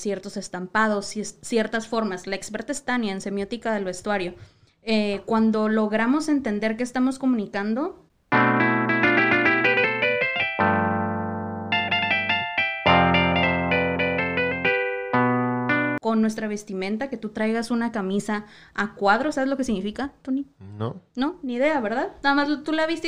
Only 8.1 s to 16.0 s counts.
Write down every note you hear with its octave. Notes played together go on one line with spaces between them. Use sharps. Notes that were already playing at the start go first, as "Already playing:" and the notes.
B2 A3 C4 D4
E4
E4
D4 F4
E4 G4
D4 F4
E4 G4
G4 B4
B4
A4 C5
B4 D5
C5 E5
F5
E5 G5
G2 F3 A3
F5 A5
F5 A5
A5
E5 G5
F5 A5
E5 G5
F2 C3 F3 C4 D5 F5
D5 F5
F5
C5 E5
B4 D5
B4 D5
A4 C5
B4
C5
G4 B4
B2 B3
D4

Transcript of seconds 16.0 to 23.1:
con nuestra vestimenta, que tú traigas una camisa a cuadros, ¿sabes lo que significa, Tony? No. No, ni idea, ¿verdad? Nada más tú la viste